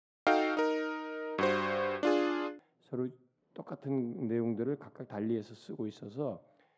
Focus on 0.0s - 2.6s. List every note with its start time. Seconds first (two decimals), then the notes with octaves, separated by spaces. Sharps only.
0.27 D#4 F#4 A4 F5 G5
0.57 D#4 A#4
1.38 G2 F#4 C5
2.03 D4 F4 G#4